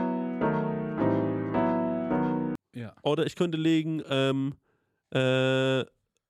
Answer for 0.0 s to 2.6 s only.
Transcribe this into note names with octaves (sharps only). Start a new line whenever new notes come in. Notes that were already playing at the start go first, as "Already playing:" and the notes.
Already playing: F#3 B3 E4
D#3 F#3 A3 D#4
A2 E3 G3 C4 D#4
F#3 B3 E4
D#3 F#3 B3